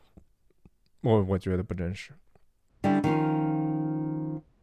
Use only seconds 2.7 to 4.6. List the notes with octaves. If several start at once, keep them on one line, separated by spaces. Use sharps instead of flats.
D3 G3 C#4 E4 G4
D#3 F3 C#4 F4